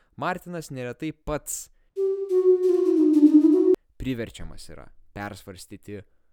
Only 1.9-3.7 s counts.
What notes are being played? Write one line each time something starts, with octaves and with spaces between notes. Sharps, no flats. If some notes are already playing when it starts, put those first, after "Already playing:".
G4
F#4
F#4
F4
F#4
E4
D#4
D4
D4
D#4
E4
F#4